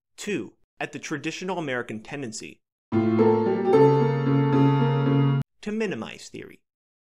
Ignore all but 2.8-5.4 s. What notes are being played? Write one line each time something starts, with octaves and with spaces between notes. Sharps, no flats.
A2 F4
A#3 A4
G3
G4
C#3 A4
A#3
C#3
C#3
A#3
C#3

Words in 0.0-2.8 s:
too, at the traditional American tendency